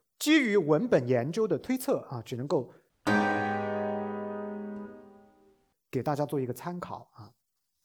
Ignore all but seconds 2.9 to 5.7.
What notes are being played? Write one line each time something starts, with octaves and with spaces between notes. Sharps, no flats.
G#2 G#3 B3 D#4 G4 C#5 D#5 G5